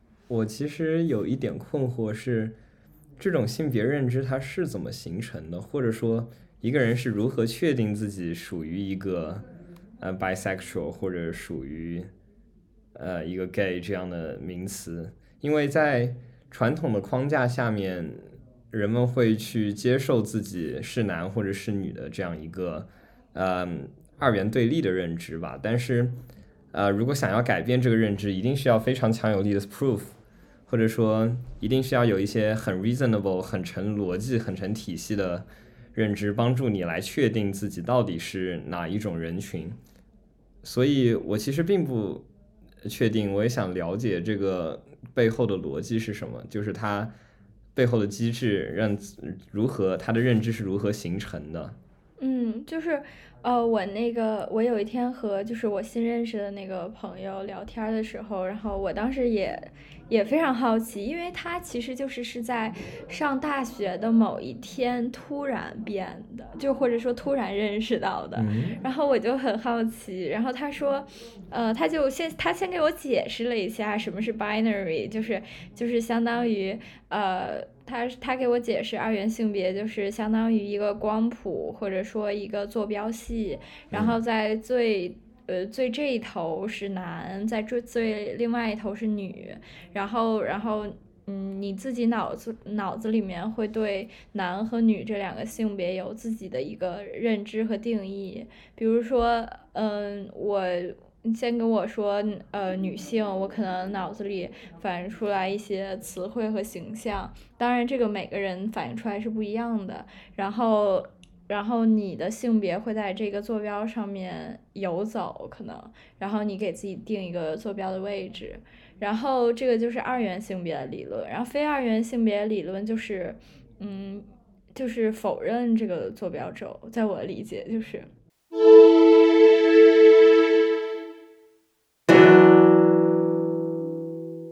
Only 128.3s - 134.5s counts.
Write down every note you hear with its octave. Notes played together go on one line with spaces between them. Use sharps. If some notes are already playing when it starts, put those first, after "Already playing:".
E4 A4
E3 F#3 D4